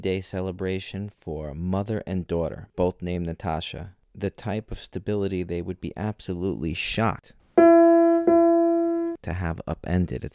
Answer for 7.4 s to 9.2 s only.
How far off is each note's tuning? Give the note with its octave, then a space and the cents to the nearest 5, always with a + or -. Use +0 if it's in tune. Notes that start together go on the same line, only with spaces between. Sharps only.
E4 +30
E4 +35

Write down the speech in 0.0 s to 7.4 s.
day celebration for mother and daughter, both named Natasha. The type of stability they would be absolutely shocked